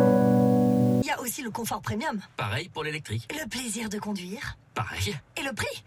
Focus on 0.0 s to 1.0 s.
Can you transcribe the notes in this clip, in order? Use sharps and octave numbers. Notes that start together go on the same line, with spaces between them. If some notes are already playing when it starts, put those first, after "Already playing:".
Already playing: B2 G3 B3 D4 B4 C#5 D5
B3
B2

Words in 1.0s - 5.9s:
y a aussi le confort premium. Pareil pour l'électrique. Le plaisir de conduire. Pareil. Et le prix